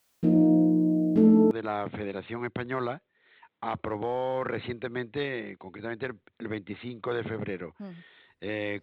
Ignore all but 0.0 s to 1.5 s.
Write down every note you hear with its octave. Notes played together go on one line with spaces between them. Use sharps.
F3 A#3 D#4
A3 D4 A4